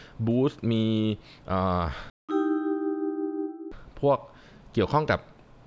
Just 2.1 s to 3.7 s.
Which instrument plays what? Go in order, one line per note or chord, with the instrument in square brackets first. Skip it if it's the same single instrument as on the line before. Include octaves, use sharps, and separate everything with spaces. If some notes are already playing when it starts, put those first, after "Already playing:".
[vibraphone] D#4 E4 G4 G5